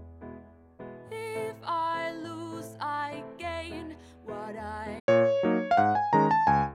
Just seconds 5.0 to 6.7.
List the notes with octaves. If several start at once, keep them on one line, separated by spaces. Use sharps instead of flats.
A#2 C#5
F#3 A#3 D#4
F5
G#2 F#5
G#5
D#3 G#3 C#4 A#5
A5
C#2 G#5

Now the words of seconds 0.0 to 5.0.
If I lose, I gain what I